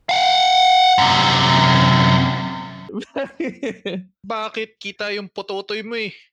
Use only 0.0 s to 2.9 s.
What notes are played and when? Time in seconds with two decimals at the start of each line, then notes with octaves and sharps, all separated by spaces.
0.09 F5 F#5
0.98 F#2 C3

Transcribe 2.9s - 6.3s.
Bakit? Bakit kita yung pototoy mo eh?